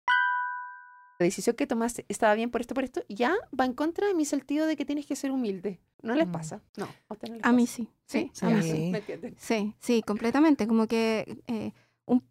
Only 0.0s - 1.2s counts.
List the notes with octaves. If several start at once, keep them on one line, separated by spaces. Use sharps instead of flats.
B5 F#6 G6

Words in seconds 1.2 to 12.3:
decisión que tomaste estaba bien por esto, por esto, ya va en contra de mi sentido de que tienes que ser humilde. ¿No les Mm. pasa? No, a ustedes no les A mí sí, sí, Sí. a mí Sí. sí. ¿Me entienden? Sí, sí, completamente. Como que eh, un